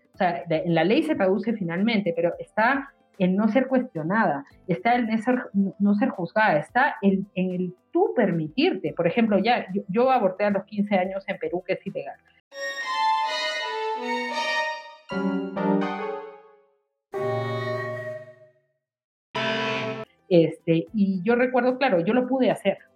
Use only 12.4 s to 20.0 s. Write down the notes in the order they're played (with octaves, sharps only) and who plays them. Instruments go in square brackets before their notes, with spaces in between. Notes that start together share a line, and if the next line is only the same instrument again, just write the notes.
[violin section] C#5 A#6
A5 C6
D#5 B5 F#6 A#6 C7
A4
B3 A#5 C#7
D5 D#5 A#5
[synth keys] F#3 G3 C#4 B5 F6
F3 G3 D4 A#4 D#5
F#5 G5 A5 C6 C#6 D#6
G#4 A4 C#5
[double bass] A#2 C#3 [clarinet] F#4 [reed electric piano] G4 [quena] D#5
[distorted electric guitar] C3 B5 [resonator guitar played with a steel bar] A3